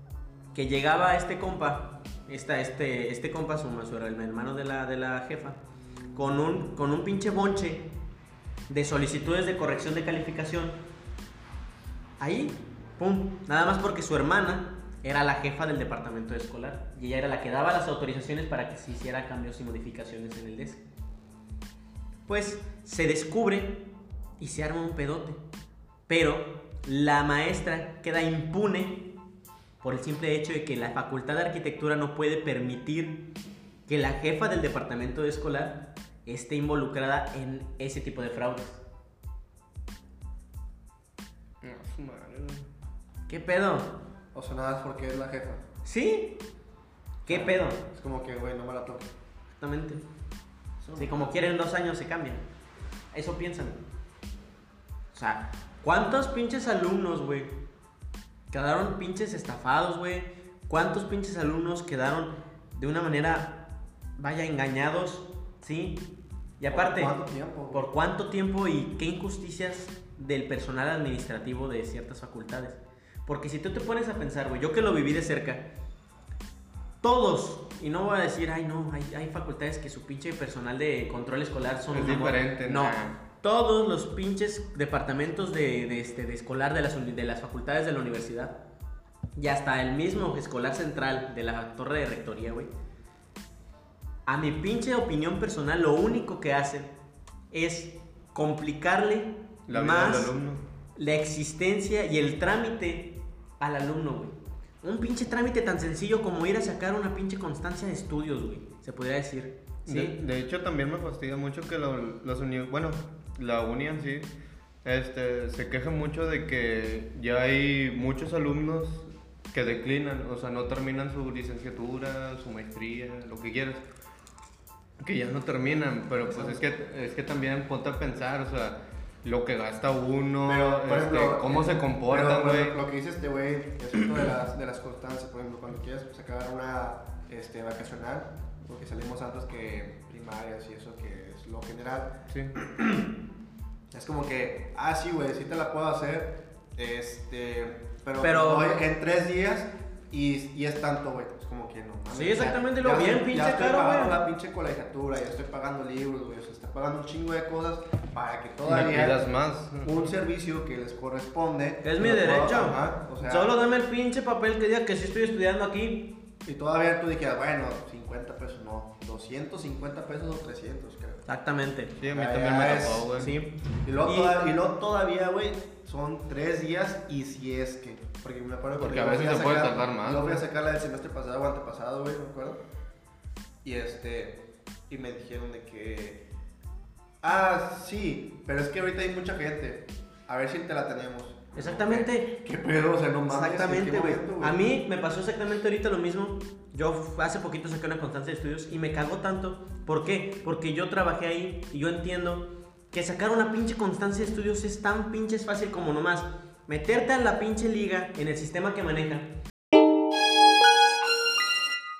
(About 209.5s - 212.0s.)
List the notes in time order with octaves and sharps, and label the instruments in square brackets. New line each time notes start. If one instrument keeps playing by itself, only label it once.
[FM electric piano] D#4 G4 A4
[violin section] G#5
[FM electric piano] A#4 F#6
[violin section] F6
[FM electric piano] D#6 B6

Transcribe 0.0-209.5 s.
que llegaba este compa, esta, este, este compa, su el hermano de la, de la jefa, con un, con un pinche bonche de solicitudes de corrección de calificación. Ahí, pum, nada más porque su hermana era la jefa del departamento escolar y ella era la que daba las autorizaciones para que se hiciera cambios y modificaciones en el DESC. Pues se descubre y se arma un pedote. Pero la maestra queda impune por el simple hecho de que la Facultad de Arquitectura no puede permitir que la jefa del departamento escolar esté involucrada en ese tipo de fraudes. No, su madre, güey. ¿Qué pedo? O sea, nada es porque es la jefa. ¿Sí? ¿Qué pedo? Es como que, güey, no me la toques. Exactamente. Si como quieren dos años se cambian. Eso piensan. O sea, ¿cuántos pinches alumnos, güey? Quedaron pinches estafados, güey. ¿Cuántos pinches alumnos quedaron de una manera, vaya, engañados? ¿Sí? Y aparte, ¿Por cuánto tiempo? ¿por cuánto tiempo y qué injusticias del personal administrativo de ciertas facultades? Porque si tú te pones a pensar, güey, yo que lo viví de cerca, todos, y no voy a decir, ay no, hay, hay facultades que su pinche personal de control escolar son Es un amor". diferente, No, nah. Todos los pinches departamentos de, de este, de escolar de las, de las facultades de la universidad, y hasta el mismo escolar central de la torre de rectoría, güey. A mi pinche opinión personal, lo único que hacen es complicarle La más la existencia y el trámite al alumno, güey. Un pinche trámite tan sencillo como ir a sacar una pinche constancia de estudios, güey. Se podría decir. ¿Sí? De, de hecho, también me fastidia mucho que lo- los uni, bueno, la uni en sí, este, se queja mucho de que ya hay muchos alumnos que declinan, o sea, no terminan su licenciatura, su maestría, lo que quieras. Que ya no terminan, pero pues es que, es que también ponte a pensar, o sea, lo que gasta uno, Pero, este, ejemplo, cómo se pero, comportan, pero güey. Lo que dice este güey es esto de las, de las constancias. Por ejemplo, cuando quieres sacar una este, vacacional, porque salimos antes que primarias y eso que es lo general, Sí. es como que, ah, sí, güey, sí te la puedo hacer, este, pero, Pero- voy en tres días y, y es tanto, güey. Es como que no mames. Sí, exactamente, ya- lo ya bien estoy- pinche Ya estoy caro, pagando güey. la pinche colegiatura, ya estoy pagando libros, güey, o sea, está pagando un chingo de cosas para que todavía más. un servicio que les corresponde. Es mi derecho. ajá, o sea, Solo dame el pinche papel que diga que sí estoy estudiando aquí. Y todavía tú dijeras, bueno, 50 pesos, no, 250 pesos o 300, creo. Exactamente. Sí, a mí también me es- tocó, güey. Sí. Y luego, Y- toda- y luego todavía, güey, son tres días y si es que. Porque me acuerdo Porque que a veces se puede tardar más, Yo fui a sacar la del semestre pasado o antepasado, güey, me acuerdo. Y este. Y me dijeron de que. Ah, sí, pero es que ahorita hay mucha gente. A ver si te la tenemos. Exactamente. ¿Qué pedo? O sea, no mames. ¿en Exactamente, güey. A mí me pasó exactamente ahorita lo mismo. Yo hace poquito saqué una constancia de estudios y me cagó tanto. ¿Por qué? Porque yo trabajé ahí y yo entiendo que sacar una pinche constancia de estudios es tan pinches fácil como nomás meterte a la pinche liga en el sistema que maneja.